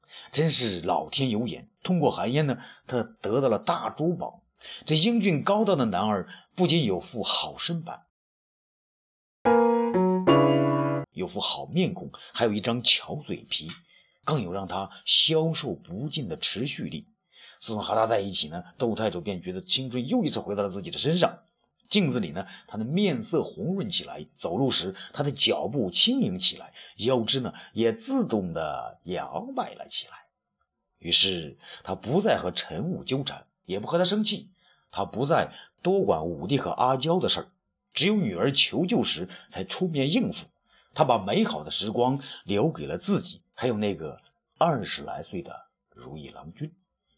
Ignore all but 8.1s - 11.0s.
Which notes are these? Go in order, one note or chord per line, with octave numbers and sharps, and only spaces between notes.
A#3 A#4 B4 G#5
F#3
C#3 D4 E4 B4 C#6 F7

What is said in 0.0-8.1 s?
真是老天有眼，通过韩嫣呢，他得到了大珠宝。这英俊高大的男儿，不仅有副好身板。